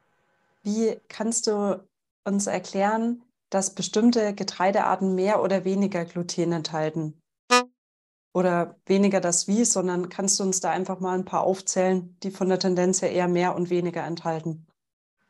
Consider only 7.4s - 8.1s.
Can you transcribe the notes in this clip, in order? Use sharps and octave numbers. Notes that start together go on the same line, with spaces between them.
B3